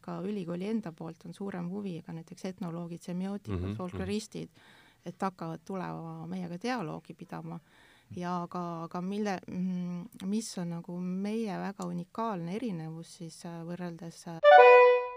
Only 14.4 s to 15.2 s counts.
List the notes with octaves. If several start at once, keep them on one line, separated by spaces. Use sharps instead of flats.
D5
F#5
B4